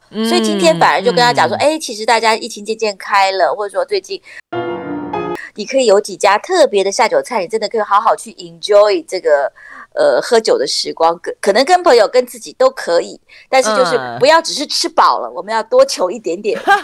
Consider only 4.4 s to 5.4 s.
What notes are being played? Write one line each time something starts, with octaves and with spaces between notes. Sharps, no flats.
B2 F4 F5
F#1
D3
E1
F3 G#4 G#5